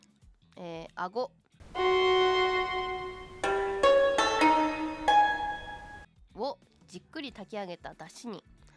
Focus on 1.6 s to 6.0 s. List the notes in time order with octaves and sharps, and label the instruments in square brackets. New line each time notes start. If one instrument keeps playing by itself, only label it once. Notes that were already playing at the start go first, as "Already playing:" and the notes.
[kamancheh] F#4 C6
[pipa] G3
C#5
A4
D#4
G#5